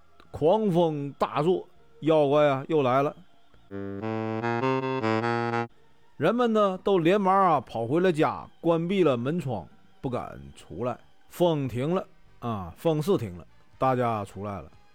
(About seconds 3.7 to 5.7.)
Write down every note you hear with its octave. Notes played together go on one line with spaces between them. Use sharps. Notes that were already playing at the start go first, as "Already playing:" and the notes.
Already playing: G2
A2
A#2
C3
C3
A2
A#2
A#2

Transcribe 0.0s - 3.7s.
狂风大作，妖怪啊又来了。